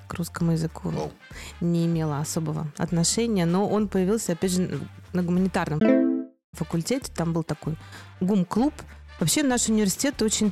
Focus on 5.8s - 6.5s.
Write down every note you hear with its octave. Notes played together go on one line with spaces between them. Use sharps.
A3 C4 E4